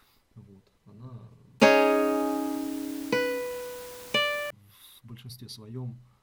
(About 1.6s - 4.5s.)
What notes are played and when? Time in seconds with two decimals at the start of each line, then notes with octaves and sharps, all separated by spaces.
1.61 C#4 D#4 G#4 C#5
3.12 B4
4.14 D5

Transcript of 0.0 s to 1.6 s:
вот, она